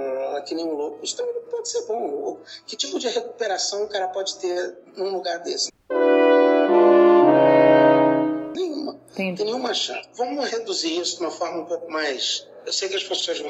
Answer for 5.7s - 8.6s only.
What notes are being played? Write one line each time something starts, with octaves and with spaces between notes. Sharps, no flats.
D4 E4 F#4 G4 B4
G#3 D4 F4
C#3 E3 D#4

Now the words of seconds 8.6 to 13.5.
Nenhuma. Entendi. Tem nenhuma chance. Vamos reduzir isso de uma forma um pouco mais eu sei que as pessoas vão